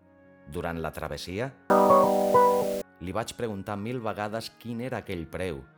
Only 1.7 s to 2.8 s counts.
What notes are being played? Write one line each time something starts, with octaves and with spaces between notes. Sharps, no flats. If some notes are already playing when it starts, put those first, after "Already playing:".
Already playing: G3 B3 D#4
C#5
B4